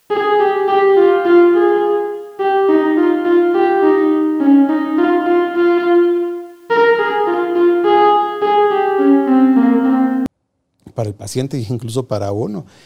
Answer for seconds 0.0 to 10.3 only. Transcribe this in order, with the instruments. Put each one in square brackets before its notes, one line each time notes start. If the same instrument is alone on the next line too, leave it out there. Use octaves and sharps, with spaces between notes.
[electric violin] G#4
G4
G4
F4
F4
G#4
G4
D#4
F4
F4
G4
D#4
C#4
D#4
F4
F4
F4
A#4
G#4
F4
F4
G#4
G#4
G4
C#4
C4
A#3
C4